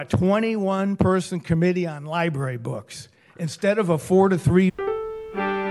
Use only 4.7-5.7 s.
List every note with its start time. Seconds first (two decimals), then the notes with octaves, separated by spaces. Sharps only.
4.79 G4
4.87 A4
5.33 G3 D4 G4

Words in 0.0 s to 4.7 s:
a 21 person committee on library books. Instead of a four to three